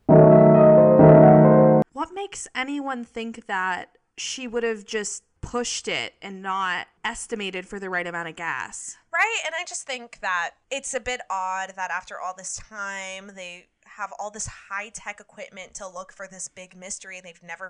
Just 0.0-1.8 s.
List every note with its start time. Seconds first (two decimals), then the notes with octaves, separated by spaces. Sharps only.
0.09 D#3 F#3 A3 E5
0.31 E5
0.54 D#5
0.77 C5
0.99 D#3 F#3 A3 E5
1.22 F#5
1.45 C5